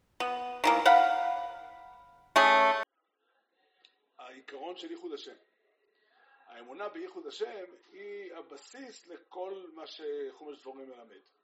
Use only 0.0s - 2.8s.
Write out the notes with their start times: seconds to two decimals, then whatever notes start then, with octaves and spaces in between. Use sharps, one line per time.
0.20 B3
0.64 D#3 E3 A#3
0.85 F5 F#5 B5
2.36 A3 C#4 G#4